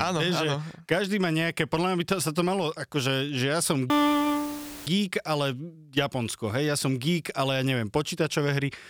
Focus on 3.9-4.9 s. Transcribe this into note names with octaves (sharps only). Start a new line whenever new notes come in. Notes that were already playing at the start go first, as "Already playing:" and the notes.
Already playing: D4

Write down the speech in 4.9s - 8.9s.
geek, ale Japonsko, hej, ja som geek, ale ja neviem, počítačové hry.